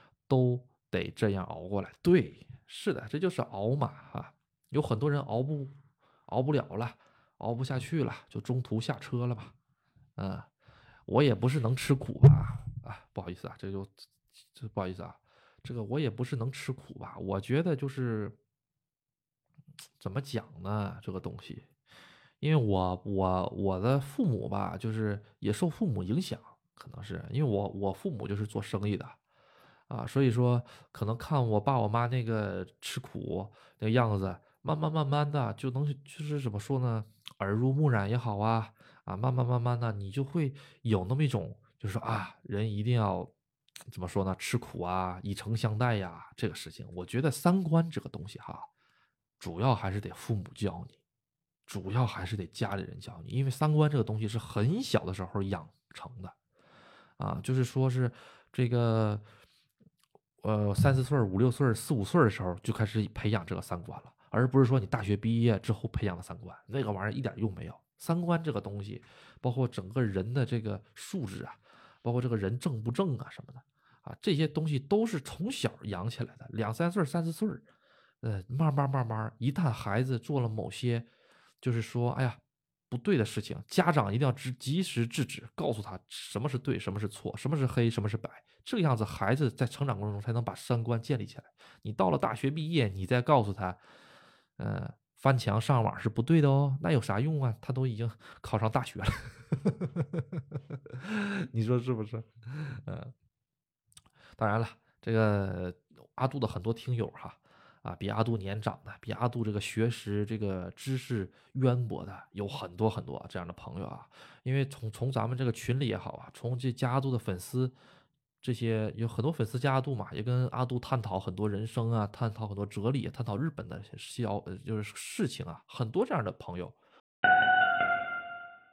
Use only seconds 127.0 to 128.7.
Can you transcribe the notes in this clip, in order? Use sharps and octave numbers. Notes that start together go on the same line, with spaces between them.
F#5
F#5
F5
F5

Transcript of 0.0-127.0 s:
都得这样熬过来，对，是的，这就是熬嘛，哈，有很多人熬不熬不了了，熬不下去了，就中途下车了吧，嗯，我也不是能吃苦吧，啊，不好意思啊，这就这不好意思啊，这个我也不是能吃苦吧，我觉得就是怎么讲呢，这个东西，因为我我我的父母吧，就是也受父母影响，可能是因为我我父母就是做生意的。啊，所以说可能看我爸我妈那个吃苦那个样子，慢慢慢慢的就能就是怎么说呢，耳濡目染也好啊，啊，慢慢慢慢的你就会有那么一种，就是说啊，人一定要怎么说呢，吃苦啊，以诚相待呀，这个事情，我觉得三观这个东西哈，主要还是得父母教你，主要还是得家里人教你，因为三观这个东西是很小的时候养成的，啊，就是说是这个。呃，三四岁、五六岁、四五岁的时候就开始培养这个三观了，而不是说你大学毕业之后培养的三观，那个玩意儿一点用没有。三观这个东西，包括整个人的这个素质啊，包括这个人正不正啊什么的啊，这些东西都是从小养起来的。两三岁、三四岁，呃，慢慢慢慢，一旦孩子做了某些，就是说，哎呀。不对的事情，家长一定要及及时制止，告诉他什么是对，什么是错，什么是黑，什么是白，这样子孩子在成长过程中才能把三观建立起来。你到了大学毕业，你再告诉他，呃，翻墙上网是不对的哦，那有啥用啊？他都已经考上大学了，你说是不是？嗯，当然了，这个阿杜的很多听友哈。啊，比阿杜年长的，比阿杜这个学识、这个知识渊博的有很多很多这样的朋友啊。因为从从咱们这个群里也好啊，从这加阿杜的粉丝，这些有很多粉丝加阿杜嘛，也跟阿杜探讨很多人生啊，探讨很多哲理，探讨日本的小就是事情啊，很多这样的朋友，